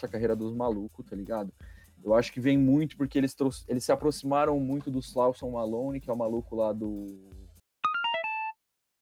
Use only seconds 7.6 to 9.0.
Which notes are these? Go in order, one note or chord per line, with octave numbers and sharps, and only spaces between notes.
D#6
F6
A#5
E5
A5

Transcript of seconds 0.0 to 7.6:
a carreira dos malucos, tá ligado? Eu acho que vem muito porque eles, eles se aproximaram muito do Slauson Malone, que é o maluco lá do,